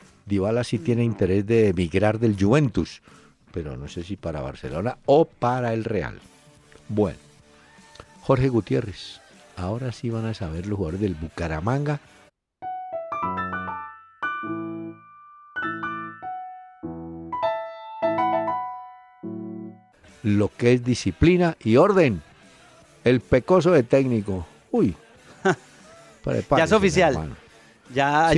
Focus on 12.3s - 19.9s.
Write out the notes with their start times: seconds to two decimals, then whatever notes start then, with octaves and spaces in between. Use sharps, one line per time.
12.62 F#5
12.93 E5
13.12 D6
13.22 F#2 F#3 B5 E6
13.37 E6 A6
13.53 D6 F#6
13.67 A5 D6
14.23 D6 F#6
14.43 A2 E3
15.56 F#6
15.62 A2 E3 E6 A6
15.83 D6 F#6
16.23 F#5
16.83 E2 E3
17.32 B5
17.43 E5 A5
18.02 A2 E3 E5 A5
18.18 F#5 B5
18.33 E5 A5
18.47 F#5 B5
19.23 A2 F#3